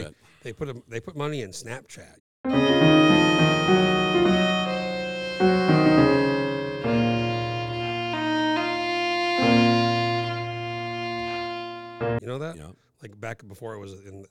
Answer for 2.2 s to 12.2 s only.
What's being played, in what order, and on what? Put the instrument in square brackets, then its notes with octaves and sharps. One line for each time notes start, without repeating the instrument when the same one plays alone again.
[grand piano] C4
[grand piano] C#3 C#4 [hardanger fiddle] D#5
[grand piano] F4
D#3 D#4
F3 F4
D#3 D#4
F#3 F#4
F4
[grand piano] F#3 F#4 [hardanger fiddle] D#5
[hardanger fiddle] C5
[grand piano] F#3 F#4
D#3 D#4
D#4
C#3 C#4
[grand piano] A#2 A#3 [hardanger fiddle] F4
[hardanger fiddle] F4
D#4
F4
[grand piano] C4
A#2 A#3
[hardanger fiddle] F4
[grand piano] A#2 A#3